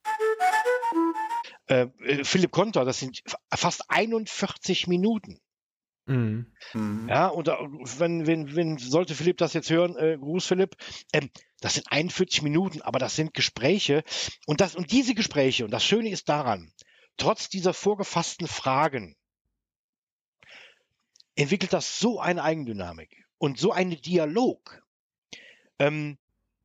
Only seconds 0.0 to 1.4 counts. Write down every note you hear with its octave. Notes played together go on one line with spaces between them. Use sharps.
A5
A4
F#5
A5
B4
A#5
E4
A5
A#5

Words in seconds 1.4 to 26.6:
äh, äh, Philipp Konter, das sind fast 41 Minuten. Mhm. Mhm. Ja, und da, wenn, wenn, wenn, sollte Philipp das jetzt hören, äh, Gruß Philipp, ähm, das sind 41 Minuten, aber das sind Gespräche und das, und diese Gespräche, und das Schöne ist daran, trotz dieser vorgefassten Fragen, entwickelt das so eine Eigendynamik und so einen Dialog. Ähm,